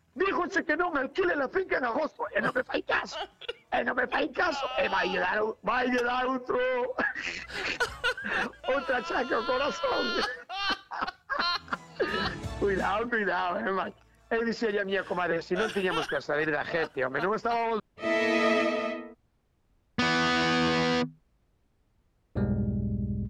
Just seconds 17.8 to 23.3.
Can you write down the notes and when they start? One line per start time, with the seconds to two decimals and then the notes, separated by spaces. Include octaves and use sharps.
18.00 A#3 B3 E4 A4 D#5 E5
19.99 E3 B3
22.36 B1 F2 G#2 B2 G3 G#3